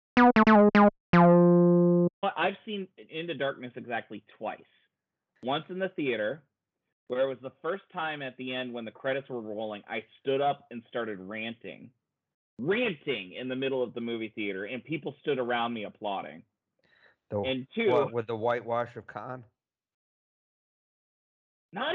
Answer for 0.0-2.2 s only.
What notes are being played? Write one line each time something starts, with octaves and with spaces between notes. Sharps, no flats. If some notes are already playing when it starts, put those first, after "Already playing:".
B3
A3
A3
G#3
G#3
F3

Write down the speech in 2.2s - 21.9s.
what? I've seen Into Darkness exactly twice. Once in the theater, where it was the first time at the end when the credits were rolling, I stood up and started ranting, ranting in the middle of the movie theater, and people stood around me applauding. The, And two, what, with the whitewash of Khan? not